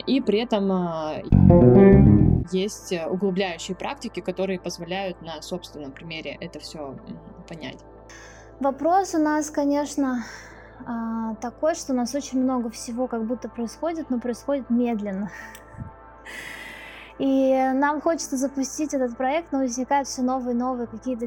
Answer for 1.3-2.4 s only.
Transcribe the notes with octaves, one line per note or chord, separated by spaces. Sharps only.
F#1
F3
B2
G3
C#2
G#2
E1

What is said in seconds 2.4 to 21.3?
есть углубляющие практики, которые позволяют на собственном примере это все понять. Вопрос у нас, конечно, а, такой, что у нас очень много всего как будто происходит, но происходит медленно. И нам хочется запустить этот проект, но возникают все новые новые какие-то